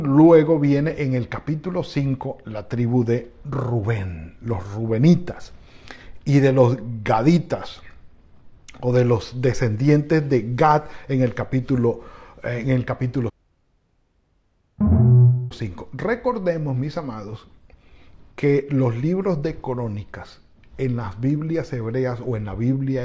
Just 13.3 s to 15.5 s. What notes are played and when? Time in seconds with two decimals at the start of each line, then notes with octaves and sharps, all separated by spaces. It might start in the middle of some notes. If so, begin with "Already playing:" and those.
14.80 G#3
14.86 F2
14.92 A3
14.97 B2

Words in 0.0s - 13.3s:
luego viene en el capítulo 5 la tribu de Rubén, los rubenitas, y de los gaditas, o de los descendientes de Gad en el capítulo, en el capítulo